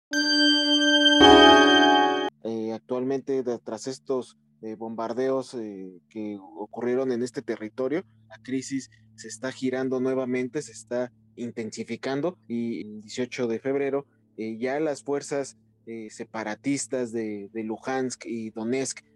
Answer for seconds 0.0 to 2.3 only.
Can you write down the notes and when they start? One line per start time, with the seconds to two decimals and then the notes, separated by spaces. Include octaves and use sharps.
0.13 D4 G6
1.20 C#4 E4 F#4 G#4 G#5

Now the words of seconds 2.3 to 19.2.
Eh, actualmente, tras estos eh, bombardeos que ocurrieron en este territorio, la crisis se está girando nuevamente, se está intensificando y el 18 de febrero eh, ya las fuerzas eh, separatistas de, Luhansk y Donetsk,